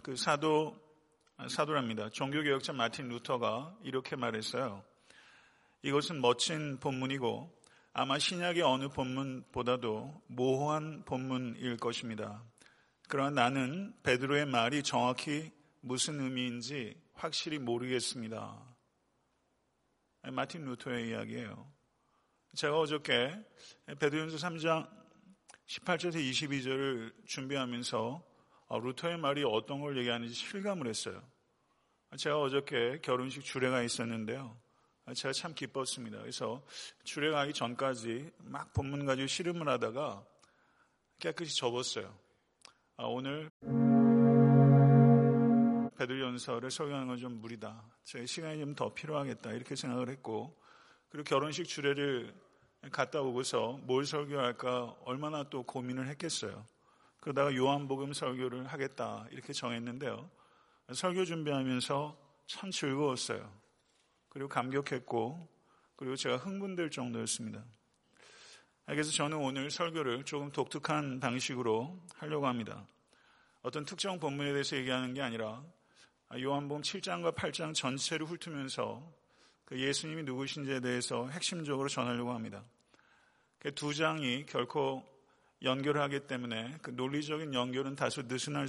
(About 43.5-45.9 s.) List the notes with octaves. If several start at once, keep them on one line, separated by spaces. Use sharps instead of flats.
C#3 A#3